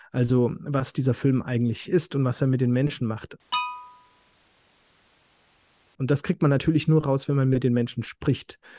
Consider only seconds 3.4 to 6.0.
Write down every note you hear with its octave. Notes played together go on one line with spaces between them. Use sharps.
B5 D#6 D#7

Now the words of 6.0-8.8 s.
Und das kriegt man natürlich nur raus, wenn man mit den Menschen spricht.